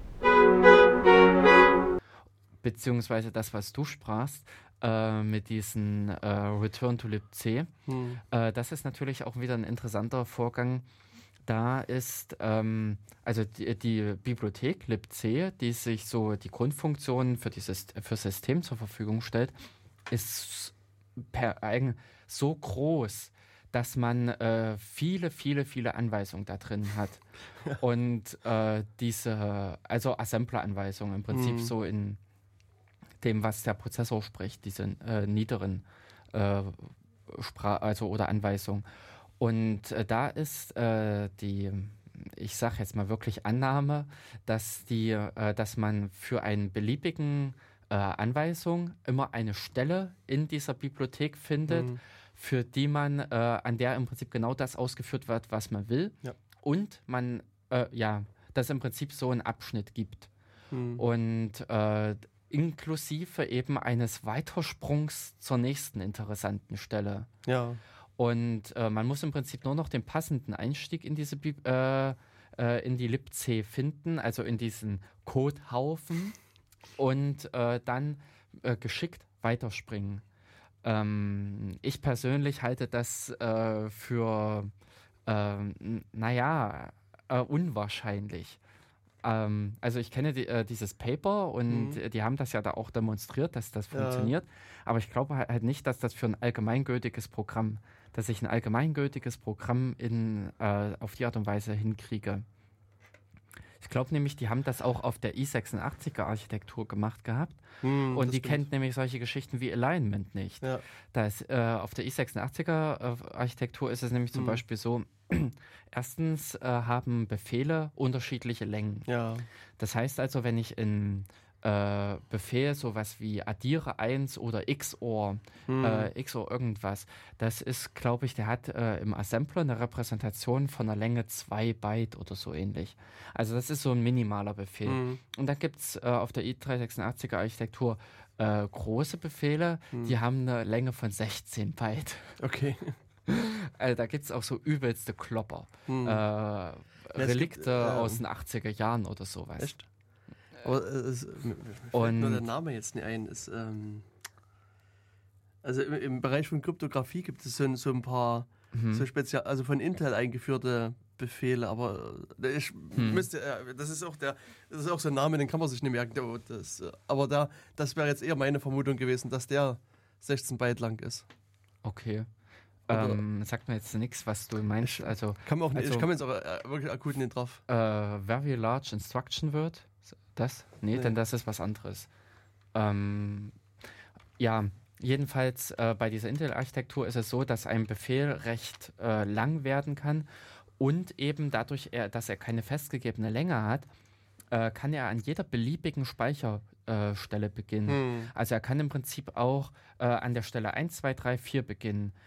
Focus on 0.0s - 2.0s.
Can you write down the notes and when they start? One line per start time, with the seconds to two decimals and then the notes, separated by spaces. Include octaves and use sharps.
0.23 F#3 B3 G#4 B4
0.63 G#4 B4
1.04 F#3 C#4 F#4 A#4
1.44 G#4 B4